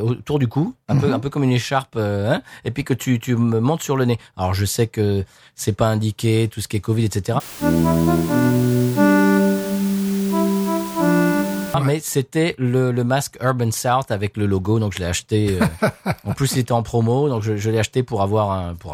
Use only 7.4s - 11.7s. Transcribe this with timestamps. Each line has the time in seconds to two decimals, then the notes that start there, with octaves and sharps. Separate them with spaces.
7.62 E2 D4
7.84 E4
8.07 F4
8.29 B2 D4
8.96 G3 D4
9.65 G3
10.32 E4
10.66 E4
10.96 E4
11.00 F3 D4
11.34 G3